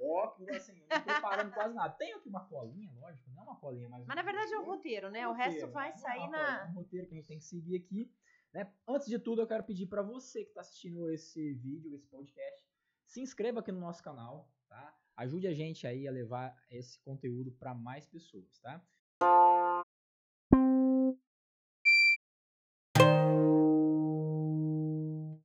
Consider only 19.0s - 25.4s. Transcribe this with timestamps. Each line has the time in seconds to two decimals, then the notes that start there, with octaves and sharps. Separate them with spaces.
19.21 F3
20.52 C4
21.85 D7
22.95 D#3 C5